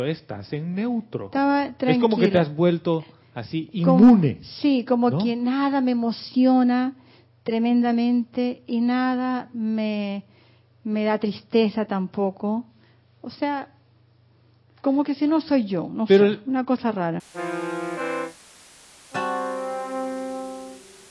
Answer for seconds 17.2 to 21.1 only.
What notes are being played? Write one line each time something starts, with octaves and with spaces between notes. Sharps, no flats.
E3 F3
E3 C4 D4 B4 C5
G3 C4 F#4 A5